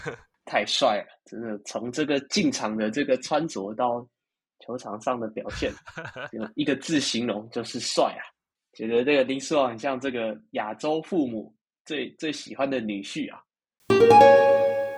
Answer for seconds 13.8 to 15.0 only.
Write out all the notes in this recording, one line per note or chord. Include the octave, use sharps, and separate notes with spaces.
G4
A#4
G#5
C#5